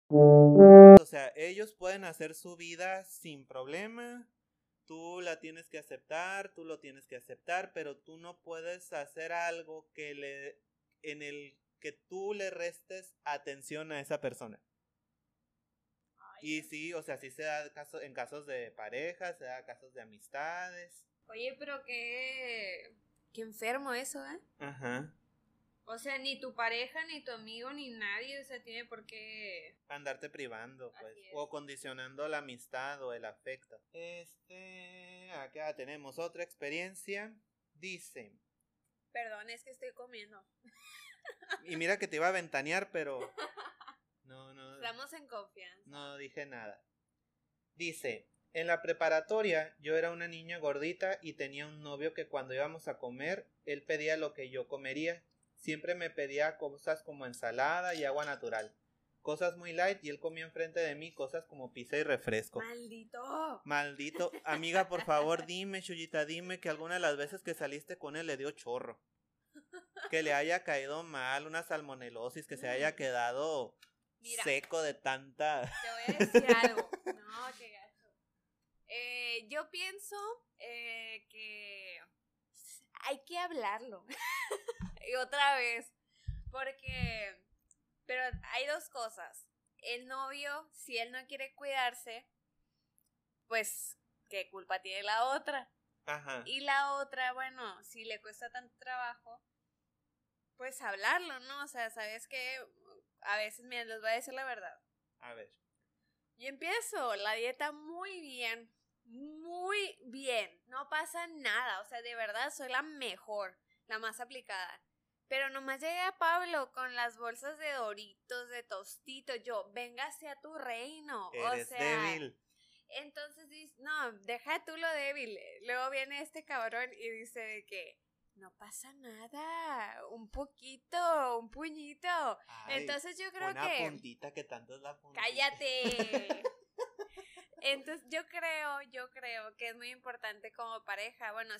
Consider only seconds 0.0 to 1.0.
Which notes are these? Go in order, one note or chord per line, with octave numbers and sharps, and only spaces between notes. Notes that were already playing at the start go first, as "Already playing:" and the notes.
D3
G3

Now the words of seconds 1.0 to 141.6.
o sea, ellos pueden hacer su vida sin problema, tú la tienes que aceptar, tú lo tienes que aceptar, pero tú no puedes hacer algo que le en el que tú le restes atención a esa persona. Y sí, o sea, sí se da caso, en casos de pareja, se da casos de amistades. Oye, pero qué, qué enfermo eso, ¿eh? Ajá. O sea, ni tu pareja, ni tu amigo, ni nadie, o sea, tiene por qué... Andarte privando, pues. O condicionando la amistad o el afecto. Este... Acá tenemos otra experiencia. Dice... Perdón, es que estoy comiendo. Y mira que te iba a ventanear, pero... No, no... Estamos en confianza. No dije nada. Dice, en la preparatoria yo era una niña gordita y tenía un novio que cuando íbamos a comer, él pedía lo que yo comería. Siempre me pedía cosas como ensalada y agua natural. Cosas muy light y él comía enfrente de mí cosas como pizza y refresco. ¡Maldito! Maldito. Amiga, por favor, dime, Chuyita, dime que alguna de las veces que saliste con él le dio chorro. Que le haya caído mal, una salmonelosis, que se haya quedado Mira. seco de tanta... Te voy a decir algo. No, qué gacho. Eh, yo pienso eh, que hay que hablarlo. Y otra vez. Porque. Pero hay dos cosas. El novio, si él no quiere cuidarse, pues, ¿qué culpa tiene la otra? Ajá. Y la otra, bueno, si le cuesta tanto trabajo, pues hablarlo, ¿no? O sea, ¿sabes qué? A veces, miren, les voy a decir la verdad. A ver. Yo empiezo la dieta muy bien, muy bien, no pasa nada, o sea, de verdad soy la mejor, la más aplicada. Pero nomás llegué a Pablo con las bolsas de Doritos, de Tostitos, yo, véngase a tu reino, Eres o sea, débil. entonces dice, no, deja tú lo débil. Luego viene este cabrón y dice de que no pasa nada, un poquito, un puñito. Ay, Entonces yo creo una que puntita que tanto es la puntita. cállate. Entonces yo creo, yo creo que es muy importante como pareja. Bueno,